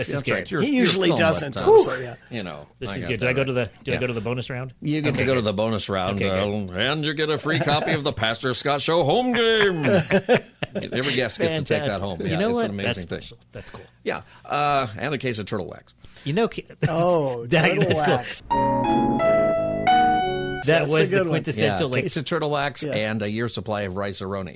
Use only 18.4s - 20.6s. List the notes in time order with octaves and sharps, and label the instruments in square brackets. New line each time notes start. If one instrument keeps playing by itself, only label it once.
[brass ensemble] B2 G#3 C#4 [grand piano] A#5
[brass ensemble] C#2 B2 A#3 C#4 E4 [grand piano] G#5
[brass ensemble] A#1 G#2 D#3 [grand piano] E5
[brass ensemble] G#1 G#2 D#3
[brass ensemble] A#1 G#2 D#3 A#3 D#4 [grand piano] F#5
[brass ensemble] C#2 C#3 F#3 C#4 F#4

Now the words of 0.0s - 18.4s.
This is that's good. right. You're- He you're usually doesn't, butt, uh, so yeah. You know, This I is good. Do I go to the right. do Yeah. I go to the bonus round? You get Okay, to go to the bonus round, Okay, uh, and you get a free copy of the Pastor Scott Show home game. Every guest gets to take that Fantastic. home. You Yeah, know it's what? an That's amazing thing. That's cool. Yeah, uh, and a case of turtle wax. You know, Oh, that, turtle that's cool. wax.